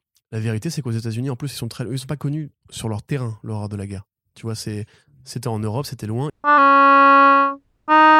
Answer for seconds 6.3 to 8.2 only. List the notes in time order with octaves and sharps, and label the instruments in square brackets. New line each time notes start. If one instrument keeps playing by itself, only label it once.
[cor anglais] D4
C#4
D#4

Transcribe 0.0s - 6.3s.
la vérité, c'est qu'aux États-Unis, en plus, ils sont sont pas connus sur leur terrain, l'horreur de la guerre. Tu vois, c'était en Europe, c'était loin.